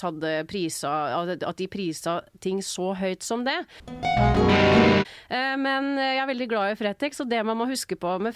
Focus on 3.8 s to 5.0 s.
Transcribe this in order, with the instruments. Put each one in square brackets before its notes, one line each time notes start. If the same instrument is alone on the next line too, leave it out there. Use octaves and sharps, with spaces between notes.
[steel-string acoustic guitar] B3
F5 F#5
[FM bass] B1 [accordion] G#3
[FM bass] F#2 [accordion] B2 [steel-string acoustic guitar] G#3 G#4 A#4
[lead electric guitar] D2 G3 [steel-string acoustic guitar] D#4
[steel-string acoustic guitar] A3 A#3 D#4